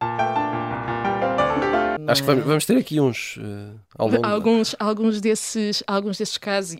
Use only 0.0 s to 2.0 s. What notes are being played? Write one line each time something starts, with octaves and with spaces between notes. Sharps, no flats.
A#2 A5
A3 G5
D4 A5
A#2
C2
A#2
G3 G5
C4 F5
D2 D5
A4
D3
G4
A3 F4